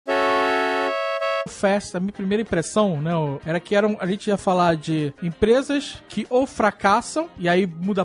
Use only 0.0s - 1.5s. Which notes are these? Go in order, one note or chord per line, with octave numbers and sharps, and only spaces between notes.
C#4 F#4 A4 C#5 E5
C#5 E5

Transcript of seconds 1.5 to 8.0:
Fast, a minha primeira impressão, né, era que eram, a gente ia falar de empresas que ou fracassam e aí muda